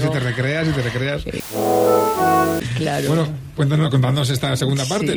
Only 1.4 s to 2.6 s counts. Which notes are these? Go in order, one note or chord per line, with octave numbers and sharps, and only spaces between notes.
A2 G#3 B3
A4
F#2 E3 A3 F#4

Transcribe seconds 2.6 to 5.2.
claro. Bueno, cuéntanos, contándonos esta segunda parte, Sí.